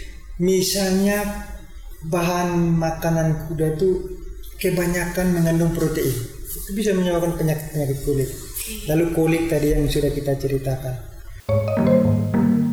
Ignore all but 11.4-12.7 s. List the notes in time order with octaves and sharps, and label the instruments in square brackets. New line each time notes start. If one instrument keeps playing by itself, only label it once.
[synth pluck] G#2 C#5
D#5
D#3 G3 A#3
C5
G#2
D#3 G3 A#3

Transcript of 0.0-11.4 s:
Misalnya bahan makanan kuda itu kebanyakan mengandung protein itu bisa menyebabkan penyakit penyakit kulit lalu kolik tadi yang sudah kita ceritakan